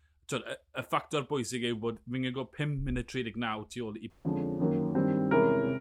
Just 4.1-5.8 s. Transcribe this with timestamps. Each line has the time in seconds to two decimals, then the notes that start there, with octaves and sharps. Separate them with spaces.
4.25 F2 D3 F3 G#3 C#4
4.60 F#2 D#3 F#3 A#3
4.95 G2 D#3 G3 C4
5.31 E2 C3 E3 G#3 C#4 A#4
5.66 C3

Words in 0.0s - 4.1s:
twyd, y, y ffactor bwysig yw bod fi'n go 5 munud 39 tu ôl i